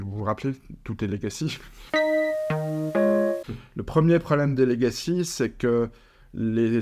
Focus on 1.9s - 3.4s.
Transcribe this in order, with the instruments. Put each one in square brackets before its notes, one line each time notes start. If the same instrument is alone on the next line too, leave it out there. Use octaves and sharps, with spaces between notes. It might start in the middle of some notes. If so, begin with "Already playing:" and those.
[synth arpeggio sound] D#4 B6 [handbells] D#5
[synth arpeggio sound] D#3
[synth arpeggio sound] G#3 [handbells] F4 C#5 D#5